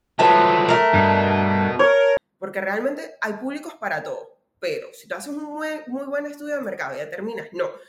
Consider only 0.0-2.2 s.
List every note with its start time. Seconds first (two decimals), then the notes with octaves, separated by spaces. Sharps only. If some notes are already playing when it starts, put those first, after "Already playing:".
0.19 F3 F#3 A3 B4 A5
0.68 A3 A#4
0.93 G2 B2
1.79 A#4 C#5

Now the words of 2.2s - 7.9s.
porque realmente hay públicos para todo. Pero si tú haces un muy, muy buen estudio de mercado y determinas, no,